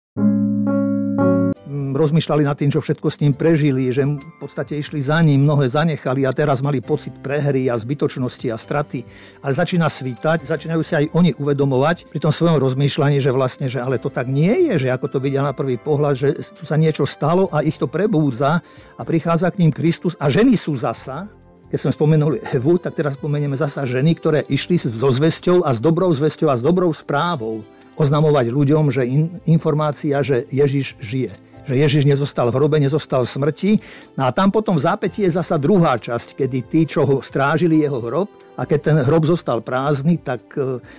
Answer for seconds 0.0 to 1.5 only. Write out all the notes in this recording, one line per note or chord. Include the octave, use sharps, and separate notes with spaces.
A2 G#3 C#4
C#4
A2 F#3 C#4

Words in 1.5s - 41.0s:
rozmýšľali nad tým, čo všetko s ním prežili, že v podstate išli za ním, mnohé zanechali a teraz mali pocit prehry a zbytočnosti a straty. Ale začína svítať, začínajú si aj oni uvedomovať pri tom svojom rozmýšľaní, že vlastne, že ale to tak nie je, že ako to vidia na prvý pohľad, že tu sa niečo stalo a ich to prebúdza a prichádza k ním Kristus a ženy sú zasa, keď sme spomenuli Evu, tak teraz spomenieme zasa ženy, ktoré išli so zväzťou a s dobrou zväzťou a s dobrou správou oznamovať ľuďom, že in, informácia, že Ježiš žije. Že Ježiš nezostal v hrobe, nezostal v smrti. No a tam potom v zápätí je zasa druhá časť, kedy tí, čo ho strážili jeho hrob, a keď ten hrob zostal prázdny, tak e,